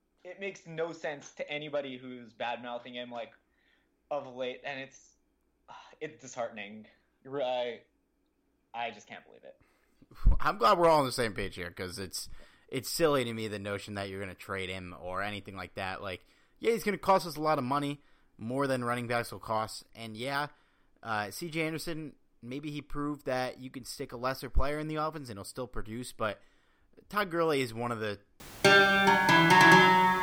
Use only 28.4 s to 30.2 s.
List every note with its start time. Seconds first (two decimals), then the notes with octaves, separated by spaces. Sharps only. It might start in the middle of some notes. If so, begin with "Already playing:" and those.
28.64 G3
29.07 F#3
29.29 E3
29.50 F#3
29.61 E3
29.72 F#3